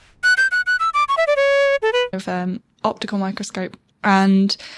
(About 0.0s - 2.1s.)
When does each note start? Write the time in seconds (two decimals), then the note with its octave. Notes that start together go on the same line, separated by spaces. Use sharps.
0.24 F#6
0.37 G6
0.52 F#6
0.66 F#6
0.80 E6
0.94 D6
1.09 C#6
1.18 E5
1.27 D5
1.37 C#5
1.82 A4
1.93 B4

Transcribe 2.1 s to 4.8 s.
of um, optical microscope and